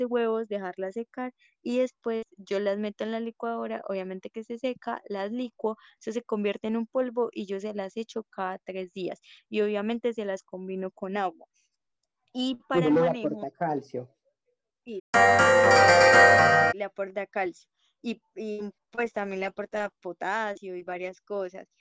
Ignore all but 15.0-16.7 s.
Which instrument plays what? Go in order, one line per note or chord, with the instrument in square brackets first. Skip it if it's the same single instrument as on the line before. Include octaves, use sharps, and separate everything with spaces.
[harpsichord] G2 A#3
F3 A#3
G2
A#4
D#4 G4
F3 F4 A#4
D#4 G4
G2 A#3 D#4
D#3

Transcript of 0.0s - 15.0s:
de huevos, dejarlas secar y después yo las meto en la licuadora, obviamente que se seca, las licuo, eso se convierte en un polvo y yo se las echo cada tres días. Y obviamente se las combino con agua. Y para el manejo... Le aporta calcio. Sí,